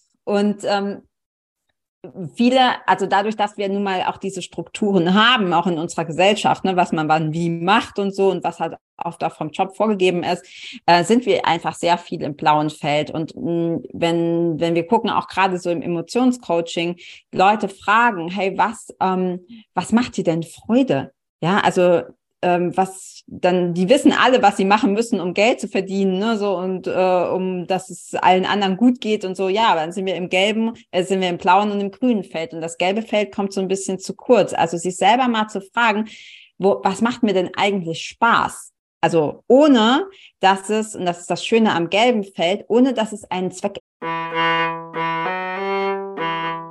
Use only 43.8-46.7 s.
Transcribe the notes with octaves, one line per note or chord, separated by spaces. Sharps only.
E3
E3
E3
F#3
G3
E3